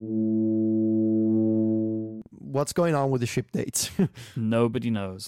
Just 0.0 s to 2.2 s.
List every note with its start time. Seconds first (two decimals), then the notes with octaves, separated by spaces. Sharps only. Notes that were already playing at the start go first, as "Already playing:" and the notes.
Already playing: A2